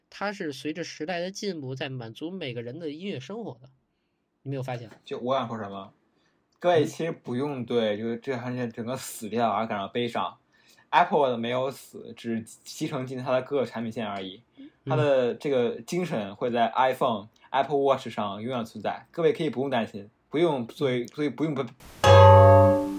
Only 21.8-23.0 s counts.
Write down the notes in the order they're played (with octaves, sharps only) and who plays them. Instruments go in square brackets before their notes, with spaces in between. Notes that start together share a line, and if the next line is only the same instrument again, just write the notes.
[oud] G2 [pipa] G#4 [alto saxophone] C#5